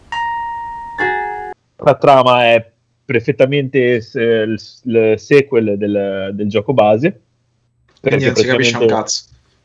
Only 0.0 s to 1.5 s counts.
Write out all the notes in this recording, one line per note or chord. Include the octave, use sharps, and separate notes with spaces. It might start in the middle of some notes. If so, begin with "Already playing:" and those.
A#5
F#4 G#4 A6